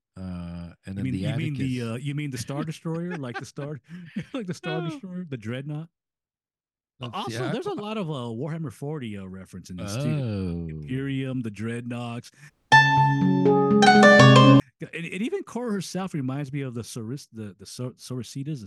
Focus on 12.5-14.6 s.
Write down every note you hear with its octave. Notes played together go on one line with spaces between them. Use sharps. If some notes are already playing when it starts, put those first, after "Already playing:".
C#3 A5
C#3
F#3
G#4
G#3
G5
F#5
G#3
D5
C3 C#5
C5
C#4